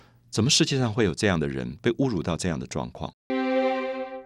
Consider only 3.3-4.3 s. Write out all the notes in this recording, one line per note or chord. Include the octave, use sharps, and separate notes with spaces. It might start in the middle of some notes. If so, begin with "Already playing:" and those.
Already playing: C4 G4
C5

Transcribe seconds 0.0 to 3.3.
怎么世界上会有这样的人被侮辱到这样的状况？